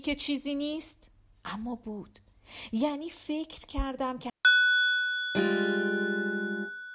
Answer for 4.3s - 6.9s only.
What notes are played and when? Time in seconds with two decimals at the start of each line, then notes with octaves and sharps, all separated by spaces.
4.45 F#6
5.35 G3 G#3 F4